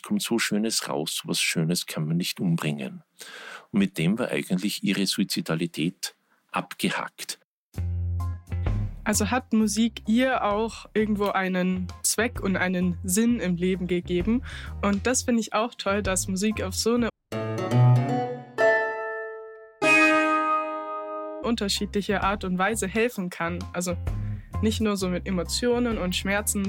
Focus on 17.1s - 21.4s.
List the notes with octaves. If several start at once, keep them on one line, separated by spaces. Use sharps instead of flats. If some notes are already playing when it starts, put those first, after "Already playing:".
A2
F#3
B2
C#3
B3
A4 E5
D#4 G#4